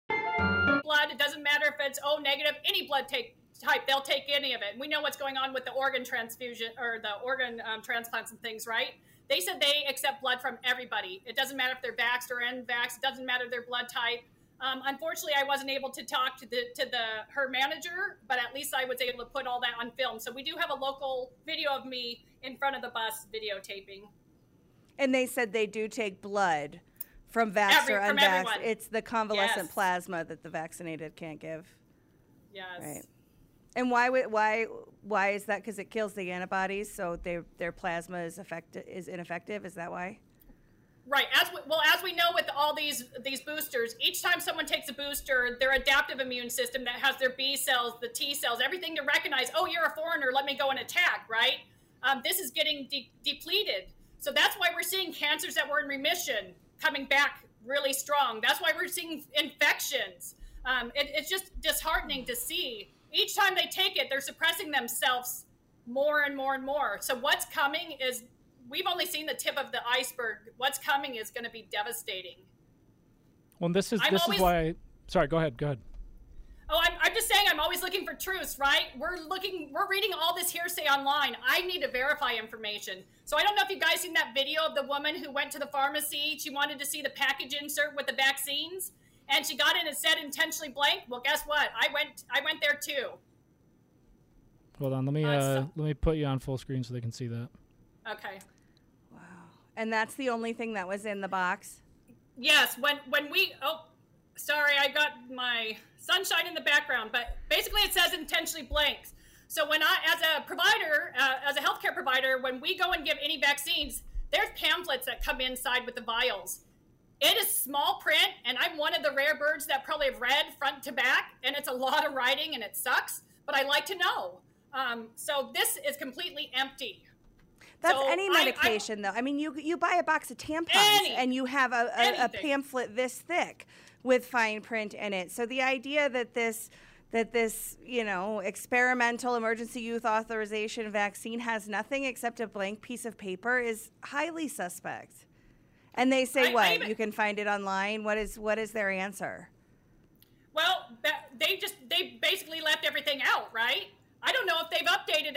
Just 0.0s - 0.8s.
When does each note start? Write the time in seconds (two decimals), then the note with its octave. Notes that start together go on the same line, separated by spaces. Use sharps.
0.10 A4 C7
0.25 F5
0.38 F#2 G3 F6
0.67 C#4 C#5 D5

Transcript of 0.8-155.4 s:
blood. It doesn't matter if it's O negative, any blood take type, they'll take any of it. And we know what's going on with the organ transfusion or the organ um, transplants and things, right? They said they accept blood from everybody. It doesn't matter if they're vaxxed or unvaxxed. It doesn't matter their blood type. Um, unfortunately, I wasn't able to talk to the to the her manager, but at least I was able to put all that on film. So we do have a local video of me in front of the bus videotaping. And they said they do take blood from vax Every- or unvaxxed. It's the convalescent Yes. plasma that the vaccinated can't give. Yes. Right. And why why why is that? Because it kills the antibodies, so their their plasma is effective is ineffective. Is that why? Right. As we, well as we know with all these these boosters, each time someone takes a booster, their adaptive immune system that has their B cells, the T cells, everything to recognize. Oh, you're a foreigner. Let me go and attack. Right. Um, this is getting de- depleted. So that's why we're seeing cancers that were in remission coming back really strong. That's why we're seeing infections. Um, it, it's just disheartening to see. Each time they take it, they're suppressing themselves more and more and more. So what's coming is we've only seen the tip of the iceberg. What's coming is going to be devastating. Well, this is I'm this always- is why. Sorry, go ahead. Go ahead. Oh, I'm, I'm just saying, I'm always looking for truths, right? We're looking, we're reading all this hearsay online. I need to verify information. So I don't know if you guys seen that video of the woman who went to the pharmacy. She wanted to see the package insert with the vaccines, and she got in and said intentionally blank. Well, guess what? I went, I went there too. Hold on. Let me Uh, uh, so- let me put you on full screen so they can see that. Okay. And that's the only thing that was in the box. Yes, when when we oh sorry, I got my sunshine in the background, but basically it says intentionally blanks. So when I as a provider, uh, as a healthcare provider, when we go and give any vaccines, there's pamphlets that come inside with the vials. It is small print, and I'm one of the rare birds that probably have read front to back, and it's a lot of writing and it sucks, but I like to know. Um, so this is completely empty. That's So any I- I- medication, though. I mean, you you buy a box of tampons Any- and you have a, a, a pamphlet this thick with fine print in it. So the idea that this that this you know experimental emergency youth authorization vaccine has nothing except a blank piece of paper is highly suspect. And they say I- I what even- you can find it online. What is what is their answer? Well, they just they basically left everything out, right? I don't know if they've updated